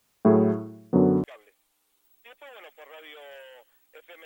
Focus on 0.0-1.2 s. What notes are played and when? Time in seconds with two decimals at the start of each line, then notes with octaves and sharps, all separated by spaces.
0.25 A2 F#3 A3 E4 G#4
0.93 F#2 D3 F#3 B3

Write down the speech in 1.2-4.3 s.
cable. Y después, bueno, por radio FM